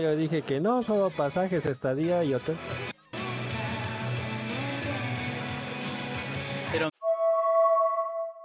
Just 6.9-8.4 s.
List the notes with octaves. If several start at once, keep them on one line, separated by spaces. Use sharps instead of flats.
E5 C#6